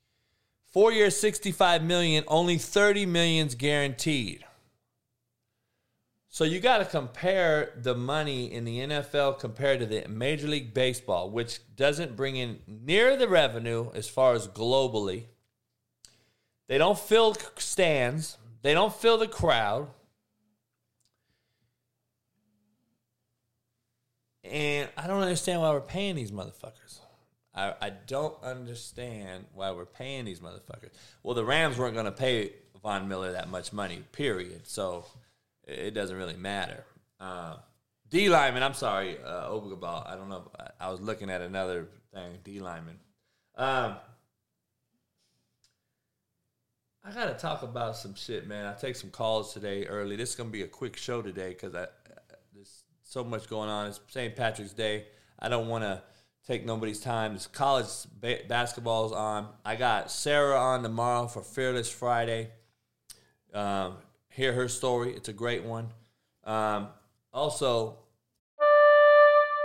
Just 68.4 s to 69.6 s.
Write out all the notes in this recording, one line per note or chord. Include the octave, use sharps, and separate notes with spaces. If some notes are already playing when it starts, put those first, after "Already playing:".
D5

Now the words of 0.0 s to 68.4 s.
Four years, $65 million, only 30 millions guaranteed. So you got to compare the money in the NFL compared to the Major League Baseball, which doesn't bring in near the revenue as far as globally. They don't fill stands, they don't fill the crowd. And I don't understand why we're paying these motherfuckers. I, I don't understand why we're paying these motherfuckers. Well, the Rams weren't going to pay Von Miller that much money, period. So it doesn't really matter. Uh, D Lyman, I'm sorry, uh, Oberball. I don't know. I, I was looking at another thing. D Lyman. Um, I gotta talk about some shit, man. I take some calls today early. This is gonna be a quick show today because I there's so much going on. It's St. Patrick's Day. I don't want to take nobody's time. This college ba- basketball's on. I got Sarah on tomorrow for Fearless Friday. Um, hear her story. It's a great one. Um, also,